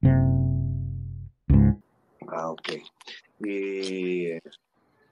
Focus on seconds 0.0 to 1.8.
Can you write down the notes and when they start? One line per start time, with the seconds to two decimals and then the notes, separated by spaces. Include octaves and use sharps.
0.03 F#1 C3
1.50 C#2 G#2